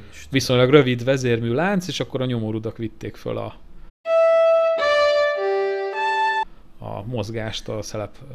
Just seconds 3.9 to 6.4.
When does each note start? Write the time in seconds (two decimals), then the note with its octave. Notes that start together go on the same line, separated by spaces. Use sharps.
4.07 E5
4.78 D5
5.37 G4
5.95 A5